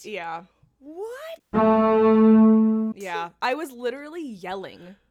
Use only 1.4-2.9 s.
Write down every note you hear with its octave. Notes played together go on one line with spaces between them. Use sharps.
A3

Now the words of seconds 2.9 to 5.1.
Yeah. I was literally yelling.